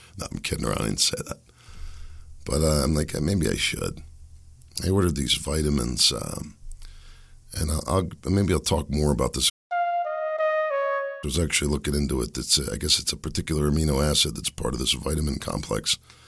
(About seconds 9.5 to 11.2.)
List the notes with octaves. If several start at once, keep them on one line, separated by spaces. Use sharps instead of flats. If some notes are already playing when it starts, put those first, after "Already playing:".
F5
D#5
D#5
C#5